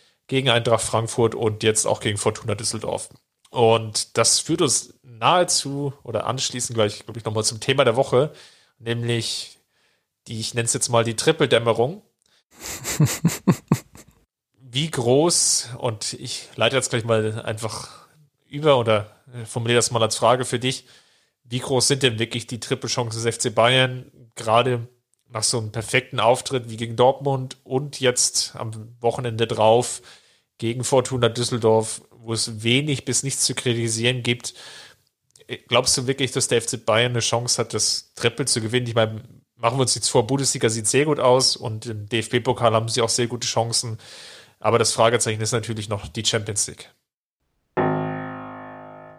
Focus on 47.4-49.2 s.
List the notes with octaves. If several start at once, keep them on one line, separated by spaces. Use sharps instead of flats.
G#1